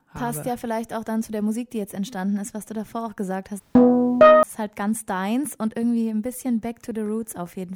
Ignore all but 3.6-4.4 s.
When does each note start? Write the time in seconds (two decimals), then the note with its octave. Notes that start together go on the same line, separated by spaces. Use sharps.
3.75 B3
4.21 D#5